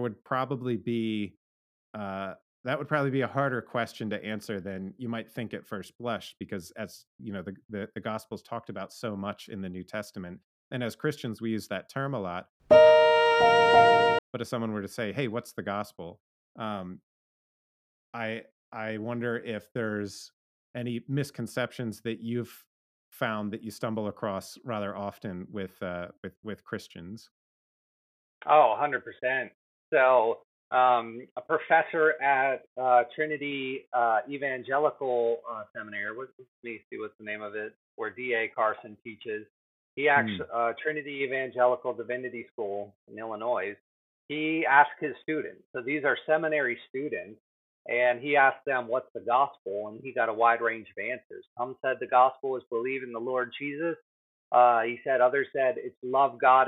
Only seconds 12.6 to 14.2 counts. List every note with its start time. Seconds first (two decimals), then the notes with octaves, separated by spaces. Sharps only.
12.71 A#4 D#5
13.40 F5
13.73 F5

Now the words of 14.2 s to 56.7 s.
but if someone were to say hey what's the gospel? um, i i wonder if there's any misconceptions that you've found that you stumble across rather often with uh, with with christians. Oh 100% so um, a professor at uh, Trinity uh, Evangelical uh, Seminary. What, let me see what's the name of it, where D.A. Carson teaches. He actually mm. Trinity Evangelical Divinity School in Illinois. He asked his students. So these are seminary students, and he asked them, "What's the gospel?" And he got a wide range of answers. Some said the gospel is believe in the Lord Jesus. Uh, he said others said it's love God